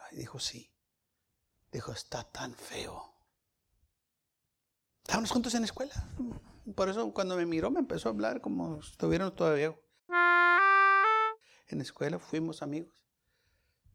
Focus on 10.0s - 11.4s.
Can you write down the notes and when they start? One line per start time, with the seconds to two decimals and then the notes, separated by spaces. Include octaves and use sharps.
10.12 F4
10.58 G4
11.04 A4